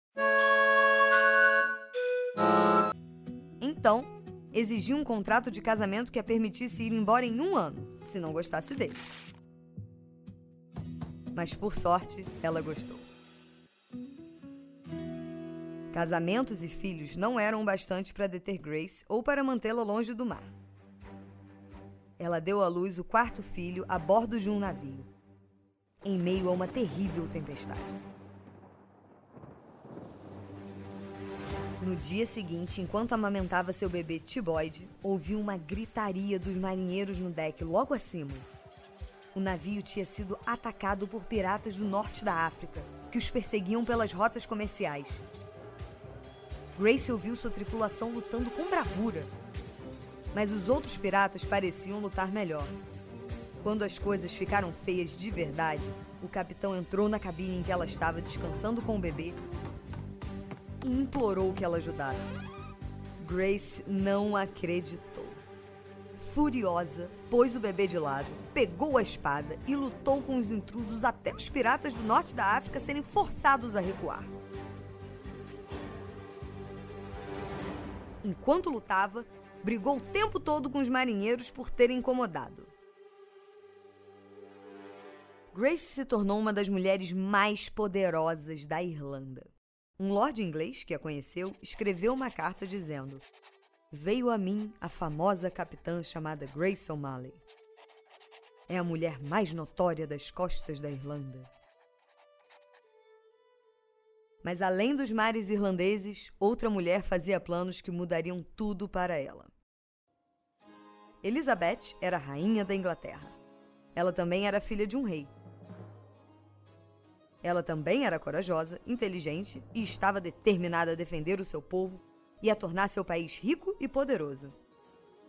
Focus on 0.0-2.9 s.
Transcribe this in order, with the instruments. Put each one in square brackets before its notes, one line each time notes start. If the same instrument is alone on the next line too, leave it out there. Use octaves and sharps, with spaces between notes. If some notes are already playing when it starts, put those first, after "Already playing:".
[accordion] A3 C#5
[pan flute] C#6
F#6
B4
[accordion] A2 F3 G#3 [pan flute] E6